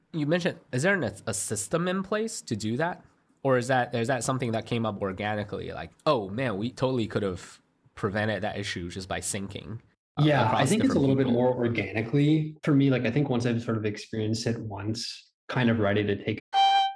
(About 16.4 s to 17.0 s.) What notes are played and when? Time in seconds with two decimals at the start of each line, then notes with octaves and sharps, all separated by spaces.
16.54 G5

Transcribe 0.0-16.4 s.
You mentioned, is there an, a system in place to do that? Or is that is that something that came up organically? Like, oh man, we totally could have prevented that issue just by syncing. Uh, yeah, I think it's a little people. bit more organically for me. Like, I think once I've sort of experienced it once, kind of ready to take